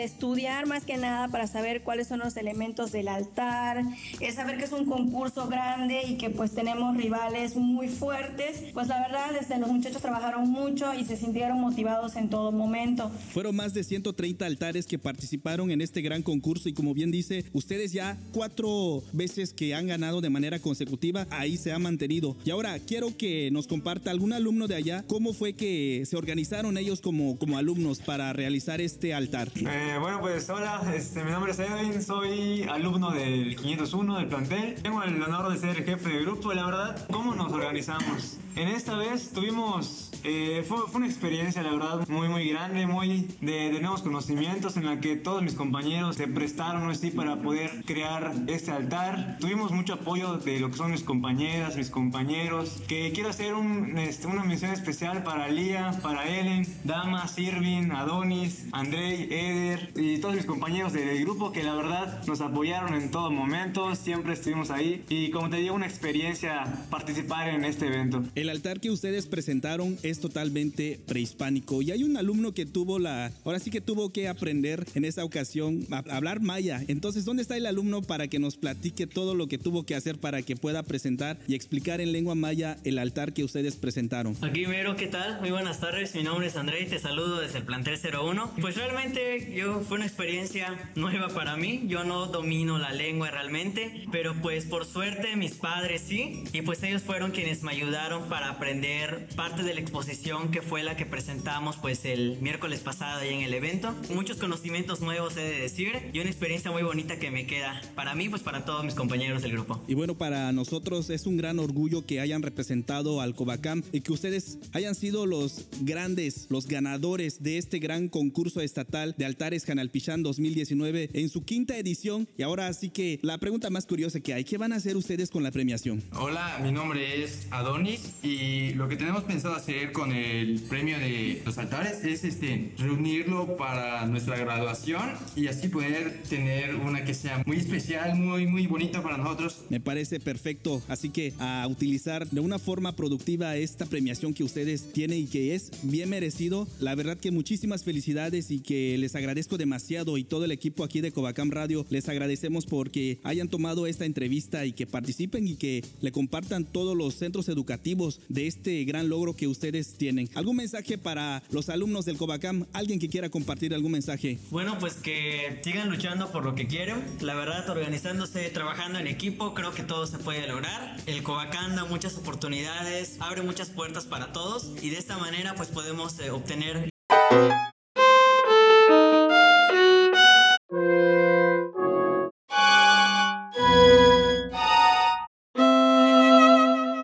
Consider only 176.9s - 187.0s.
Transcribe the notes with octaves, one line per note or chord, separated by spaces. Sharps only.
A4 D#5 F#5 G5 A5 B5
B2 B3 C4
G#5
C5
A4
D#4
F5
F#4
F#5
F3 F4 B4 C5
F#1 D2 E4 F#4 G#4 C#5
G3 G#5 C#6 D6 F#6
B1 F2 B3 B4 G#6
F#5 A5 A#5 D#6
C4 E5